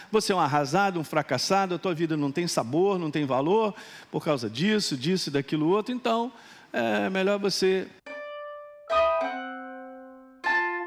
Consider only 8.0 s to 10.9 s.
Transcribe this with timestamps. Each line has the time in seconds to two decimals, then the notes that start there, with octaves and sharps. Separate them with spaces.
8.06 D5
8.90 E5 G5 B5 D#6
9.21 C4 F#5
10.44 F4 A5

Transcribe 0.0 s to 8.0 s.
você é um arrasado, um fracassado, a tua vida não tem sabor, não tem valor, por causa disso, disso daquilo outro, então é melhor você.